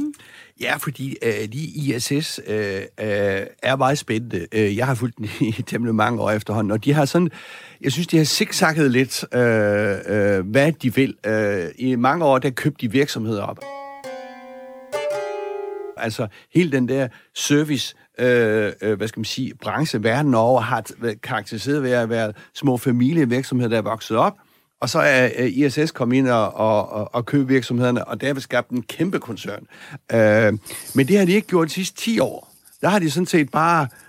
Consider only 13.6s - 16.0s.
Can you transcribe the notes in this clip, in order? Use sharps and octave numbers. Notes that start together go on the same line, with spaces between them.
C#4
B3 C4
D4 G#4 A4 D5
F4 G4 G#4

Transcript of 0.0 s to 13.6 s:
Mm. Ja, fordi øh, de ISS øh, øh, er meget spændende. Øh, jeg har fulgt den i temmelig mange år efterhånden, og de har sådan, jeg synes, de har zigzagget lidt, øh, øh, hvad de vil. Øh, I mange år, der købte de virksomheder op.